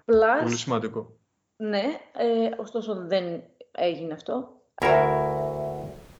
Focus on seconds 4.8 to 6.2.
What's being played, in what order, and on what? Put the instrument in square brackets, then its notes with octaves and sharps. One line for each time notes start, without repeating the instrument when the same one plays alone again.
[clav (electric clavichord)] D2 A#4 [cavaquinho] E4 F#4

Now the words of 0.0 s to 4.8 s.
Plus, Πολύ σημαντικό. Ναι, ε, ωστόσο δεν έγινε αυτό.